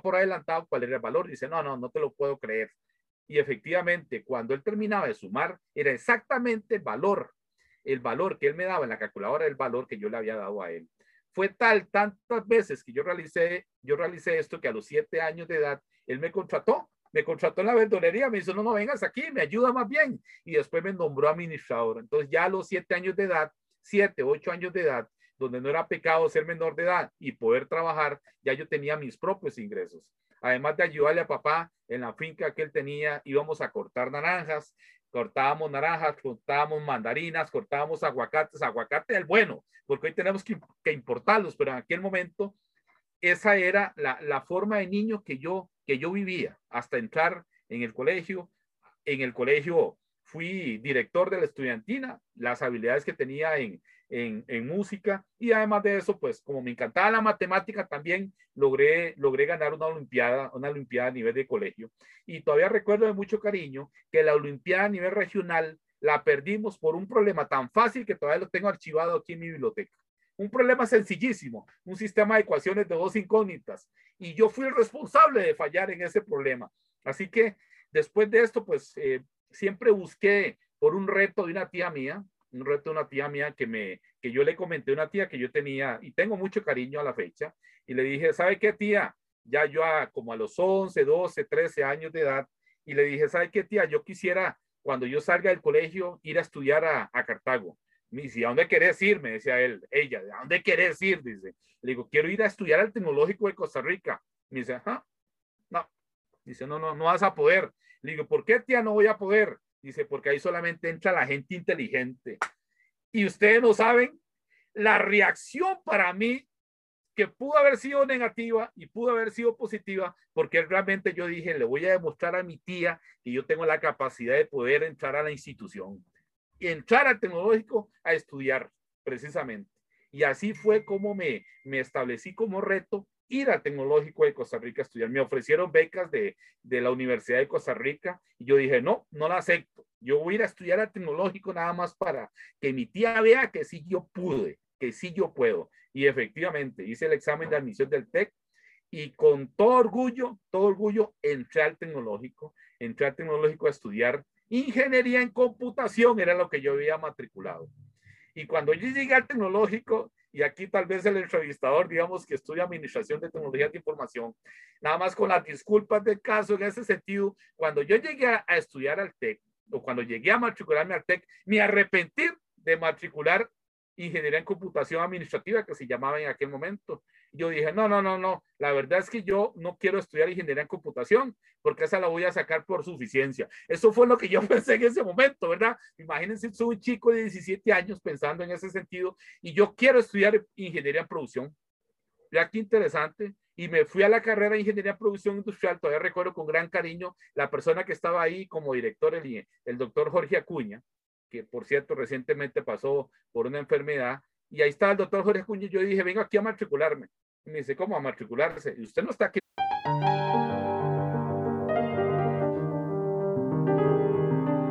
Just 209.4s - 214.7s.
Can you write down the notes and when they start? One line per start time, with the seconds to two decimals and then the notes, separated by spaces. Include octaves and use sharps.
209.58 G5
209.71 G#5
209.85 D3 A#5
210.01 G3 G5
210.07 G#5
210.17 G3
210.27 G5
210.33 A#3
210.50 G2
210.64 G3
210.80 D3
210.97 G2
211.13 A#3
211.29 G2
211.45 A#3
211.60 G2
211.69 D#5
211.76 A#3 F5
211.93 G2 G4
212.08 D3
212.18 G4
212.25 A#3
212.40 D4 G4
212.56 D#3
212.71 D4
212.88 G3
213.04 G3
213.20 G3
213.36 C3
213.51 D#3
213.67 D4 G4
213.78 G#4
213.84 D#3
213.90 G4
214.00 G3
214.15 D#3
214.31 C3
214.46 D4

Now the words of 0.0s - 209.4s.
por adelantado cuál era el valor. Dice, no, no, no te lo puedo creer. Y efectivamente, cuando él terminaba de sumar, era exactamente el valor, el valor que él me daba en la calculadora, el valor que yo le había dado a él. Fue tal, tantas veces que yo realicé, yo realicé esto que a los siete años de edad, él me contrató, me contrató en la verdulería, me dijo, no, no, vengas aquí, me ayuda más bien. Y después me nombró administrador. Entonces ya a los siete años de edad, siete, ocho años de edad, donde no era pecado ser menor de edad y poder trabajar, ya yo tenía mis propios ingresos. Además de ayudarle a papá en la finca que él tenía, íbamos a cortar naranjas, cortábamos naranjas, cortábamos mandarinas, cortábamos aguacates, aguacate el bueno, porque hoy tenemos que, importarlos, pero en aquel momento esa era la, la, forma de niño que yo, que yo vivía hasta entrar en el colegio. En el colegio fui director de la estudiantina, las habilidades que tenía en, en, música y además de eso, pues como me encantaba la matemática, también logré, logré ganar una olimpiada, una olimpiada a nivel de colegio. Y todavía recuerdo de mucho cariño que la olimpiada a nivel regional la perdimos por un problema tan fácil que todavía lo tengo archivado aquí en mi biblioteca. Un problema sencillísimo, un sistema de ecuaciones de dos incógnitas. Y yo fui el responsable de fallar en ese problema. Así que después de esto, pues eh, siempre busqué por un reto de una tía mía, un reto de una tía mía que me, que yo le comenté a una tía que yo tenía y tengo mucho cariño a la fecha y le dije, ¿sabe qué tía? Ya yo a, como a los 11, 12, 13 años de edad y le dije, ¿sabe qué tía? Yo quisiera cuando yo salga del colegio ir a estudiar a, a Cartago. Me dice, ¿a dónde querés ir? Me decía él, ella, ¿a dónde querés ir? Dice, le digo, quiero ir a estudiar al Tecnológico de Costa Rica. Me dice, ¿ah? No. Dice, no, no, no vas a poder. Le digo, ¿por qué tía no voy a poder? Dice, porque ahí solamente entra la gente inteligente. Y ustedes no saben la reacción para mí que pudo haber sido negativa y pudo haber sido positiva, porque realmente yo dije, le voy a demostrar a mi tía que yo tengo la capacidad de poder entrar a la institución y entrar al tecnológico a estudiar precisamente. Y así fue como me, me establecí como reto ir al Tecnológico de Costa Rica a estudiar. Me ofrecieron becas de, de la Universidad de Costa Rica y yo dije, no, no la acepto. Yo voy a ir a estudiar al Tecnológico nada más para que mi tía vea que sí yo pude, que sí yo puedo. Y efectivamente, hice el examen de admisión del TEC y con todo orgullo, todo orgullo, entré al Tecnológico, entré al Tecnológico a estudiar ingeniería en computación, era lo que yo había matriculado. Y cuando yo llegué al Tecnológico, y aquí tal vez el entrevistador, digamos que estudia Administración de Tecnologías de Información, nada más con las disculpas del caso en ese sentido, cuando yo llegué a, estudiar al TEC, o cuando llegué a matricularme al TEC, me arrepentí de matricular ingeniería en computación administrativa, que se llamaba en aquel momento. Yo dije, no, no, no, no, la verdad es que yo no quiero estudiar ingeniería en computación, porque esa la voy a sacar por suficiencia. Eso fue lo que yo pensé en ese momento, ¿verdad? Imagínense, soy un chico de 17 años pensando en ese sentido, y yo quiero estudiar ingeniería en producción. Ya qué interesante. Y me fui a la carrera de ingeniería en producción industrial. Todavía recuerdo con gran cariño la persona que estaba ahí como director, el, el doctor Jorge Acuña que por cierto recientemente pasó por una enfermedad, y ahí está el doctor Jorge Cuña, yo dije, vengo aquí a matricularme. Me dice, ¿cómo a matricularse? Y usted no está aquí